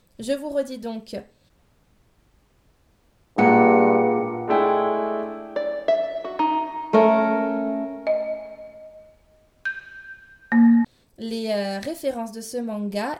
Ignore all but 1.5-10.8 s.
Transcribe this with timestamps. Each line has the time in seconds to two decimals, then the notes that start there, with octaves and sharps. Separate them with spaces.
3.38 G2 A#2 G#3 A#3 F#5 C#7
4.48 G#3 A3 D4 E4 G5 G#5
5.56 D5
5.88 E5
6.24 F#4
6.39 D#4
6.93 A3 C#4 A#4
8.07 D#5
9.65 G6
10.52 A#3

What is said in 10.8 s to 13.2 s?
les euh, références de ce manga.